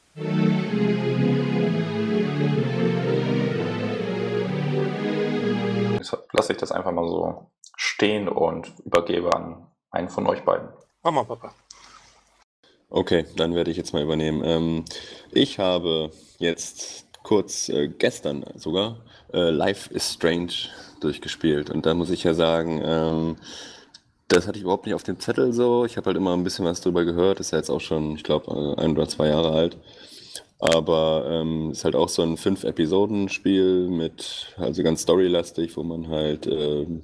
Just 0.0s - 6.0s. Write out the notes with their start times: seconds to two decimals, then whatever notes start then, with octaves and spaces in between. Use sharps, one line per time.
0.14 D#3 F#3 A3 A4
0.61 C3 F3 G#3 G#4
1.09 C#3 F3 G#3 B3 G#4
1.55 A2 E3 A3 G#4
2.03 D3 F#3 A3
2.50 C3 F3 A#3 A4
2.97 C3 D#3 G3 B3 A#4
3.44 A2 F3 G#3 B3 A4
3.91 A#2 F#3 A#3 G#4
4.38 D3 F#3 B3 G4
4.85 D#3 G#3 B3 G#4
5.32 A#2 G3 A#3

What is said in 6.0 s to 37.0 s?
Deshalb lasse ich das einfach mal so stehen und übergebe an einen von euch beiden. Mama, Papa. Okay, dann werde ich jetzt mal übernehmen. Ähm, ich habe jetzt kurz äh, gestern sogar äh, Life is Strange durchgespielt und da muss ich ja sagen, ähm, das hatte ich überhaupt nicht auf dem Zettel so. Ich habe halt immer ein bisschen was drüber gehört. Ist ja jetzt auch schon, ich glaube, äh, ein oder zwei Jahre alt. Aber ähm, ist halt auch so ein Fünf-Episoden-Spiel mit, also ganz storylastig, wo man halt, äh,